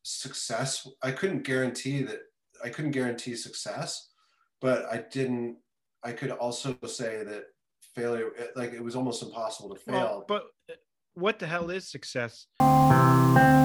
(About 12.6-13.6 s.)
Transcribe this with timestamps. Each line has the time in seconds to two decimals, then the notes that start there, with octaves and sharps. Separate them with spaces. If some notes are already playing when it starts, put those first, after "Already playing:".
Already playing: D2 C4
12.90 C3 E3
13.36 D2 C4